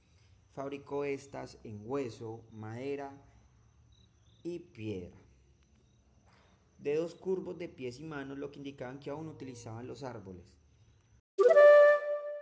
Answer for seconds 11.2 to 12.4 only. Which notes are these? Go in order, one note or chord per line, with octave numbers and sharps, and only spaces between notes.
G4
B4
E5
D5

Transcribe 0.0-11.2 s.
Fabricó estas en hueso, madera, y piedra. Dedos curvos de pies y manos, lo que indicaban que aún utilizaban los árboles.